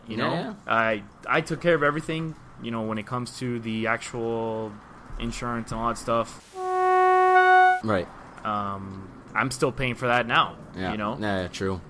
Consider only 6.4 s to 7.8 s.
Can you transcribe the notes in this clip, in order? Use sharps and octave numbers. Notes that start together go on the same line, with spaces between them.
F#4
F#5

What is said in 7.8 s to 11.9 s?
Right. Um, I'm still paying for that now. Yeah. You know, Yeah, true.